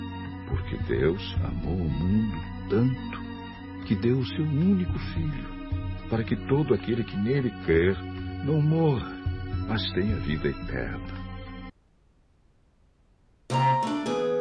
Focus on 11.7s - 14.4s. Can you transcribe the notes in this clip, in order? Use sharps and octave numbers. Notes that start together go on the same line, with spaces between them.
C3 A#3 C4 E5 A#5
A3 D4
E3 B3 G#4